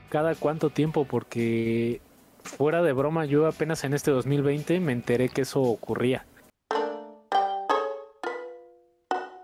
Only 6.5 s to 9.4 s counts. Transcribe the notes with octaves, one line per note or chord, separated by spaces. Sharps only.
A3 A#3 D4
G3 G5
G#4 A4 C#5
F4 B4
F#4